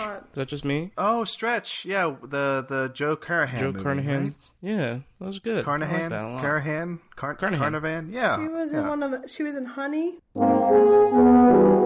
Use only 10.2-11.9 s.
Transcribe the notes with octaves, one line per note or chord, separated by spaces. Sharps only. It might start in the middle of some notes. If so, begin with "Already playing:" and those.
G#2 A#3 C4
G#4
B3
E3 G3 D4 F#4 G#4 B4